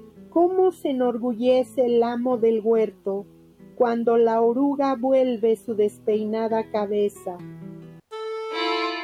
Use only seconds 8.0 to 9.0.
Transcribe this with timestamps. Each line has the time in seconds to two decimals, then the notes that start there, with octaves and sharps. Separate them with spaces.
8.12 A4
8.52 E4 F4